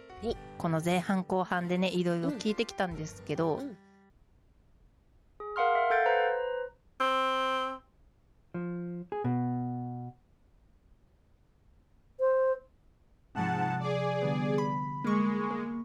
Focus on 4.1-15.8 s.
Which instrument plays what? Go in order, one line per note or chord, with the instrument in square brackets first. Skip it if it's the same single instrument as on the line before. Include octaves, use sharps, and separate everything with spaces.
[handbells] G#4
A#4 F5 F#5 C6 F6
E5
A4 F5 F#5 G6 A6 D7
B4 C5 A#5
[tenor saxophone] C4
[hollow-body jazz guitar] F3
G#4
B2
[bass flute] C5
[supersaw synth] G#2 F#5 A5 [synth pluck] C3 F3
[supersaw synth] G#4 D5
[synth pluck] D3 G3 B3
B5
[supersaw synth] G#3 [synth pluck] A#3 C#6
[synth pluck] A#3